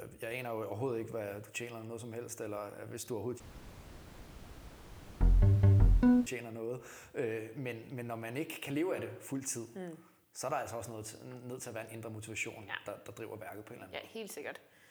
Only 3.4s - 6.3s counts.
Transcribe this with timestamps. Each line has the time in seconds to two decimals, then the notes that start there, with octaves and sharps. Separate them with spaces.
5.21 F1
5.42 G2
5.63 G2
5.80 F1
6.03 B3